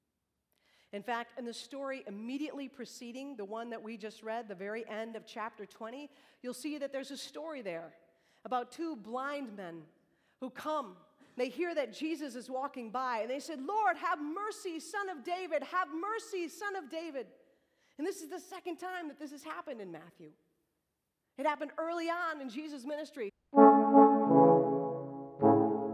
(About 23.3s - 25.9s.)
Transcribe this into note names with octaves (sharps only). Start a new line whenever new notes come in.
A3 C#4
A3 C#4
C#3 E3
A2 C#3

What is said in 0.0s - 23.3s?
In fact, in the story immediately preceding the one that we just read, the very end of chapter 20, you'll see that there's a story there about two blind men who come they hear that Jesus is walking by, and they said, Lord, have mercy, son of David, have mercy, son of David. And this is the second time that this has happened in Matthew. It happened early on in Jesus' ministry.